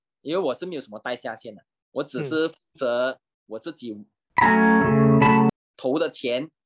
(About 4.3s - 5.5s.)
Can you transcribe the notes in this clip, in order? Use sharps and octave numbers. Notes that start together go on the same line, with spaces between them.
B5
F#3 A3 C#4 G#5 A#5
C#3 F#3 A3
C#3 F#3 A3 A5 B5